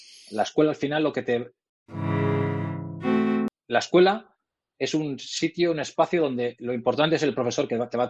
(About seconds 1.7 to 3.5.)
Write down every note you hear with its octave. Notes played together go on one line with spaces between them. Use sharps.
G#2 C#3 E3
A3 C4 F#4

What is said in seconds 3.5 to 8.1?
La escuela es un sitio, un espacio donde lo importante es el profesor que te va a